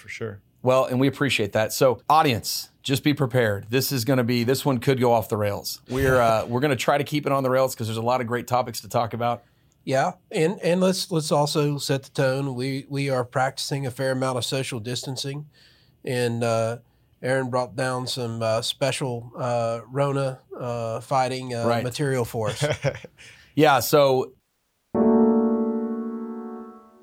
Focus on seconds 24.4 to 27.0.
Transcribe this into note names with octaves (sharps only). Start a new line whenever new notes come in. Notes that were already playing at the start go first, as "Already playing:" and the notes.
A3 A#3 D4 E4 F#4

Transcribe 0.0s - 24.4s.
for sure. Well, and we appreciate that. So, audience, just be prepared. This is going to be this one could go off the rails. We're uh, we're going to try to keep it on the rails because there's a lot of great topics to talk about. Yeah, and and let's let's also set the tone. We we are practicing a fair amount of social distancing, and uh, Aaron brought down some uh, special uh, Rona uh, fighting uh, Right. material for us. Yeah. So,